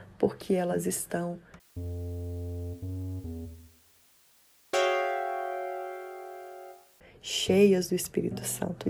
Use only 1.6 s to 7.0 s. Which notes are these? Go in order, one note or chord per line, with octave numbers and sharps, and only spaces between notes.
F2
F#2
E2
F#4 G#4 C#5 E5 F5 G5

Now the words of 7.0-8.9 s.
cheias do Espírito Santo.